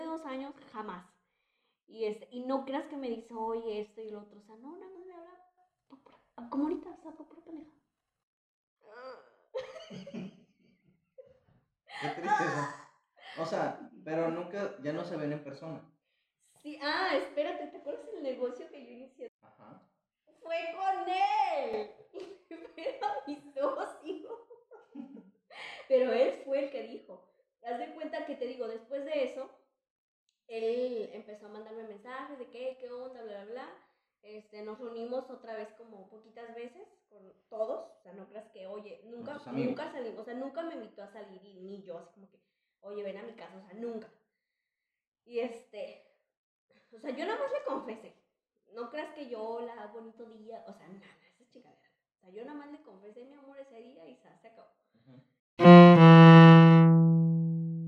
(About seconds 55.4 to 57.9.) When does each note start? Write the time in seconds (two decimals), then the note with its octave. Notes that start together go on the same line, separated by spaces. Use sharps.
55.61 F3
55.98 E3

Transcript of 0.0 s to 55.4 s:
dos años, jamás. Y, este, y no creas que me dice, oye, esto y lo otro, o sea, no, nada más me habla Como ahorita, o sea, por pura pendeja. Qué tristeza. O sea, pero nunca, ya no se ven en persona. Sí, ah, espérate, ¿te acuerdas del negocio que yo inicié? Ajá. Fue con él. Era mi socio. Pero él fue el que dijo. Haz de cuenta que te digo, después de eso, él empezó a mandarme mensajes de qué, qué onda, bla, bla, bla. Este, nos reunimos otra vez como poquitas veces con todos. O sea, no creas que, oye, nunca, nunca salimos. O sea, nunca me invitó a salir y ni yo, así como que, oye, ven a mi casa. O sea, nunca. Y este, o sea, yo nada más le confesé. No creas que yo la bonito día, o sea, nada, esa chingadera. O sea, yo nada más le confesé mi amor ese día y se acabó. Ujú.